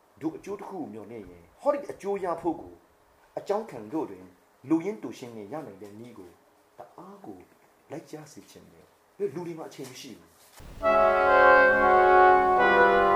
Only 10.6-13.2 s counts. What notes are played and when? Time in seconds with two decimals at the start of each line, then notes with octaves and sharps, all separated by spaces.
10.82 G#3 C#4 F#4 E5
11.26 C5
11.69 G#3 C#4 F#4
12.57 G3 C4 F4 B4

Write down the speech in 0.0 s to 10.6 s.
တို့အကျိုးတစ်ခုမျှော်နေရင်ဟောဒီအကျိုးရဖို့ကိုအကြောင်းခံတို့တွင်လူရင်းတူရှင်းနေရနိုင်တဲ့ဤကိုတအားကိုလိုက်ကြစေခြင်းလေလူတွေမှာအချိန်မရှိဘူး